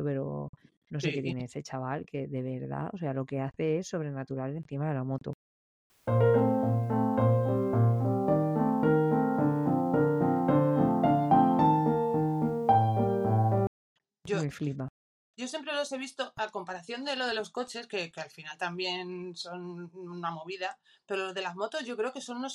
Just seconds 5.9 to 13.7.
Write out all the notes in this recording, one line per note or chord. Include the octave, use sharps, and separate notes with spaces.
A#2 C5
A#4
A3 C4 C5
A#2
A3 C4
A#2 C5
G3 C4
A#2
G3 C4
D#3 D5
A3 C4
D#3 A#4
A3 C4
D3
F3 C4
D3 A#4
F3 C4
D3 C5
F3 A3 C4
D3 F5
F3 A3 C4 G5
D#3 A5
A#3
D#3
A#3
A2 G5
G3 A#3
A2
G3